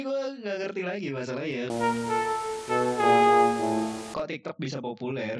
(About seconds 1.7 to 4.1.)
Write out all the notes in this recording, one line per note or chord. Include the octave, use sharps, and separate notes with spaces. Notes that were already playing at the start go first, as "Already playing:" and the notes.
Already playing: A#2
A#4
A4
B2 A4
A#2 G#4
A#2
A2